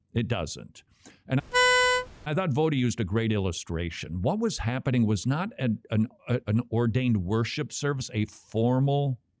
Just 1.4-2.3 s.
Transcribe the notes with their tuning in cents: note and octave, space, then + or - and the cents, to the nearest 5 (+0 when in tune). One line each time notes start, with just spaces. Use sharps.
B4 +25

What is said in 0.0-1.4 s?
it doesn't. And